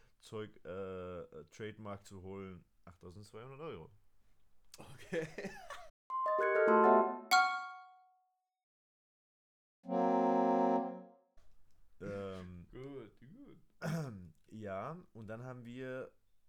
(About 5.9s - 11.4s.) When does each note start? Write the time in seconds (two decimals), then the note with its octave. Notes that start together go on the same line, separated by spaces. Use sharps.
6.10 C6
6.26 D#5 A6
6.39 G4 A#4 F#6 G#6 C#7
6.55 A4 D#5 F6
6.67 A3 F4 F#4 A5 C6 E6
6.84 B3 G4 C#5 E5 F#5 A6
7.31 F#5 C#6 F6
9.86 F#3 A#3 C4